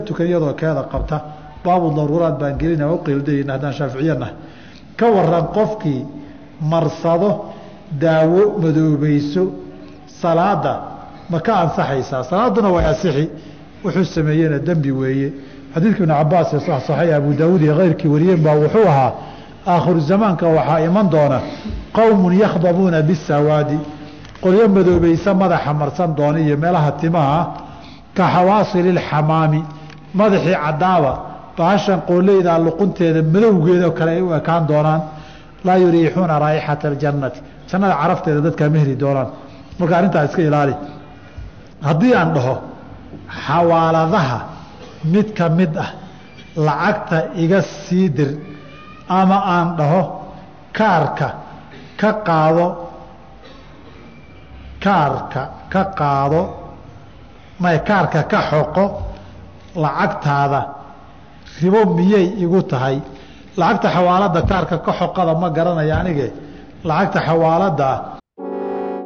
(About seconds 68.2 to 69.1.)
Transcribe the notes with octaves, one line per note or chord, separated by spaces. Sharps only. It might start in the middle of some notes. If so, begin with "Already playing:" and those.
G3 B3 C#4 F#4 G4 A4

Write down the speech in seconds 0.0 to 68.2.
tukan iyadoo keeda qabta baabu daruuraad baan gelina u qildayna haddaan shaaficiyanahay ka waran qofkii marsado daawo madoobayso salaada ma ka ansaxaysaa. Salaaduna way asixi wuxuu sameeyena dembi weeye. Xadiidka ibnu cabaas ee saxsaxay abu daawuud iyo keyrkii wariyeen baa wuxuu ahaa aakhiru zamaanka waxaa iman doona qowmun yakhdabuuna bisawaadi qolyo madoobaysa madaxa marsan doona iyo meelaha timaha ka xawaasili lxamaami madaxii cadaaba baashan qooleydaa luqunteeda madowgeedao kale ay u ekaan doonaan laa yuriixuuna raa'ixata aljannati. Jannada carafteeda dadkaa ma heli doonaan. Marka arrintaa iska ilaali. Haddii aan dhaho xawaaladaha mid ka mid ah lacagta iga sii dir ama aan dhaho kaarka ka qaado kaarka ka qaado may kaarka ka xoqo lacagtaada ribo miyay igu tahay lacagta xawaalada kaarka ka xoqada ma garanaya anige lacagta xawaalada